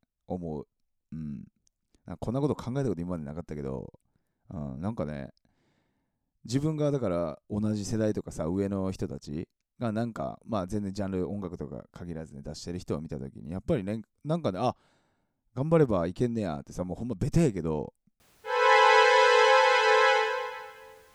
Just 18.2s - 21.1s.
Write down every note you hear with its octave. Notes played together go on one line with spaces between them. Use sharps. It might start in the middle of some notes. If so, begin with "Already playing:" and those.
A4 B4 C5 G#5 B5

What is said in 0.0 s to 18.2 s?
思う。うん。んこんなこと考えたこと今までなかったけど、うん、なんかね、自分がだから同じ世代とかさ、上の人たちがなんか、まあ全然ジャンル音楽とか限らずね、出してる人を見たときに、やっぱりね、なんかね、あ頑張ればいけんねやってさ、もうほんまベタやけど、